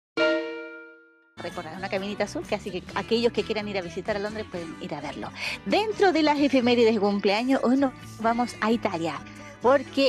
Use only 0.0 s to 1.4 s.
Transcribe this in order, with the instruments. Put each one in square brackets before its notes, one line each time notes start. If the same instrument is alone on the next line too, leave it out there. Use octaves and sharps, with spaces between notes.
[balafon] E4 D#5 [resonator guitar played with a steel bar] A#4 A#5